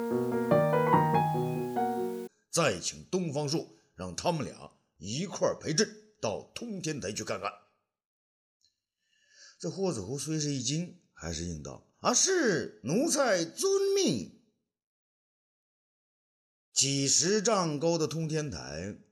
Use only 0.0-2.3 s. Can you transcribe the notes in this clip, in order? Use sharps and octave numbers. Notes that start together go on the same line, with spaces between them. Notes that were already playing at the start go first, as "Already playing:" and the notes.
Already playing: A#3
B2
A#3
D#3 D5
A#3 B4
B5
D#3 A#5
D#3 G#5
B2
B2
A#3 F#5
F#3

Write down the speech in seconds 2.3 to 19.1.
再请东方朔，让他们俩一块陪朕。到通天台去看看。这霍子侯虽是一惊，还是应道：“啊，是奴才遵命。”几十丈高的通天台